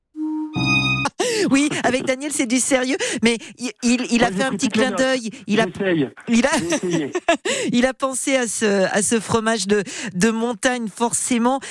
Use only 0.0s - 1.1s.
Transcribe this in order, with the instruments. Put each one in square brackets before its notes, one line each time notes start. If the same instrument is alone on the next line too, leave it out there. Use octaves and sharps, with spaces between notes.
[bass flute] D#4
[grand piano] C2 [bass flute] C#4 [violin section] D#6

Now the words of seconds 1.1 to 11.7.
Oui, avec Daniel, c'est du sérieux. Mais il, il, il a fait un petit clin d'œil. Il a, il a, il a pensé à ce, à ce fromage de, de montagne, forcément.